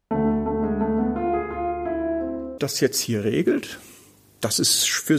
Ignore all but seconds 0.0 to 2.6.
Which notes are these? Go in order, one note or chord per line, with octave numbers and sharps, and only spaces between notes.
D2 D3 A3
A3
G#3
A3
B3
F4
G#4
F4
E4
C4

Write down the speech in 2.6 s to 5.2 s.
das jetzt hier regelt. Das ist für